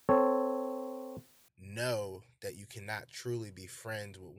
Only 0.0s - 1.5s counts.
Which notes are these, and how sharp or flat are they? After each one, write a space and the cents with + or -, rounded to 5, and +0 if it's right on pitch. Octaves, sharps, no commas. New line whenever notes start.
C4 -15 A4 +0 C#5 -5